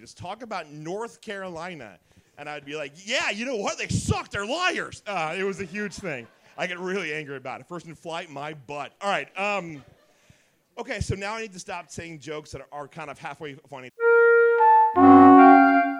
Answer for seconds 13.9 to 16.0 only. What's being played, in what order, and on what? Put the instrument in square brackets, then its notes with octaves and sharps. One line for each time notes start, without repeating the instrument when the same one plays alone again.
[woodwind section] A#4
[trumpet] A5
[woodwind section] G2 G#3 C4 [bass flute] C#4 [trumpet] F#4
[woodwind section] F5 G5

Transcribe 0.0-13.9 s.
Just talk about North Carolina and I'd be like, yeah, you know what? They suck. They're liars. Uh, it was a huge thing. I get really angry about it. First in flight, my butt. All right. Um, okay, so now I need to stop saying jokes that are, kind of halfway funny